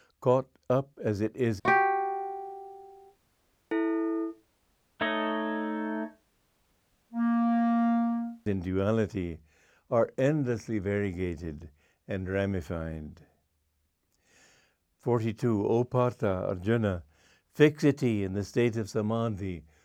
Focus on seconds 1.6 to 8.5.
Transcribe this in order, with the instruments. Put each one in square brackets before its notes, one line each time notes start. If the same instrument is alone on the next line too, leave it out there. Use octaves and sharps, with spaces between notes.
[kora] F#4 G4
[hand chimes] E4 A4
[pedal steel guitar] A3 D#4 A4 C#5 D#5
[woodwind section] A#3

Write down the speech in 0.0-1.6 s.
caught up as it is